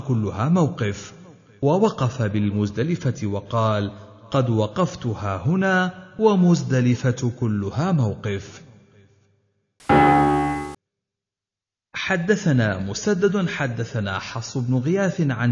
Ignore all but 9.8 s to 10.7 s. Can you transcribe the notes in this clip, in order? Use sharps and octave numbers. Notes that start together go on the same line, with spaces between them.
D2 C#3 F#4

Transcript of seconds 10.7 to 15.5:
حدثنا مسدد حدثنا حص بن غياث عن